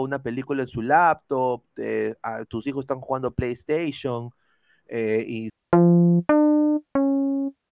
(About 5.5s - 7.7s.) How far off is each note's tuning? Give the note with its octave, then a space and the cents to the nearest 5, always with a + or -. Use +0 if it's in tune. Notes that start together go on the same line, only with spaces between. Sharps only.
F3 -20
D4 +40
C#4 -15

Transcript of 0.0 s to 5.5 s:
una película en su laptop, eh, tus hijos están jugando PlayStation eh, y